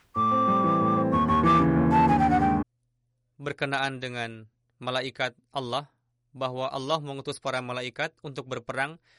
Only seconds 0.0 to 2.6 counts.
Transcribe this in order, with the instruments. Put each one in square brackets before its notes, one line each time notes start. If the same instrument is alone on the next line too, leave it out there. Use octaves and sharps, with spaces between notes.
[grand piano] A2 [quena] D6
[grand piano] C4
G3
E3
A2
C4
[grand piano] D#2 [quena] C#6
[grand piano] D#2 [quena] C#6
[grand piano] E3 [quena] D6
[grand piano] C#3
D#2
[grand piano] D#2 [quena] A5
[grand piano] G2 [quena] G#5
[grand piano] G2 [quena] G5
[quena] F#5
[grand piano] G#3 [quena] G5